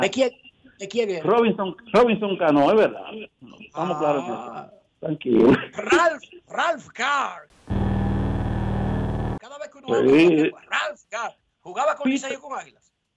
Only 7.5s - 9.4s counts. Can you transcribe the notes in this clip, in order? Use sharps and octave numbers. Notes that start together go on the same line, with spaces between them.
D#1 G2